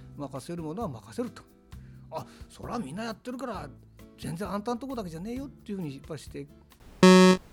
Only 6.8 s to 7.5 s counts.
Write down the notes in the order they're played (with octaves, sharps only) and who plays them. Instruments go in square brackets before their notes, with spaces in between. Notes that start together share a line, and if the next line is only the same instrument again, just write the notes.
[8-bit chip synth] F#3